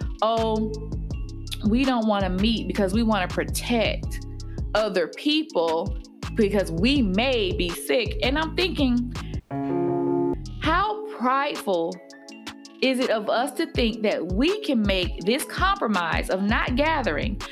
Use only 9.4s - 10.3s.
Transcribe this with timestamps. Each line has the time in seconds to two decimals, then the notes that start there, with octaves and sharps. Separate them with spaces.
9.51 C#3
9.69 F3
9.88 C#3
10.07 F3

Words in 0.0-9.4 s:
oh, we don't want to meet because we want to protect other people because we may be sick. And I'm thinking,